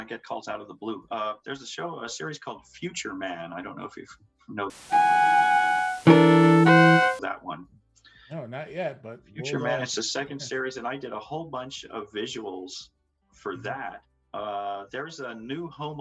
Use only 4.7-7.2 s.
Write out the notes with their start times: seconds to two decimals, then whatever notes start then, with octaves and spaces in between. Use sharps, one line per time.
4.92 F#5 G#5
6.07 E3 D4 A4 A#4
6.66 C5 F#5